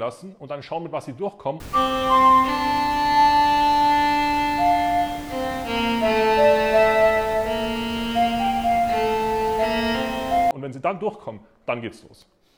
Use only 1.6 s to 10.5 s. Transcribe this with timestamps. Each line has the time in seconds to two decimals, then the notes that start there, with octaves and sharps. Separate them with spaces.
1.73 C4 D6
2.09 C6
2.45 D4
3.16 A5
4.58 F5
5.30 C4
5.66 A#3
6.01 A3 E5
6.37 D5
6.73 E5
7.45 A#3
8.15 F5
8.40 G5
8.64 F5
8.88 A3
9.59 A#3 E5
9.95 C4
10.31 F5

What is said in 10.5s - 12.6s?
Und wenn sie dann durchkommen, dann geht's los.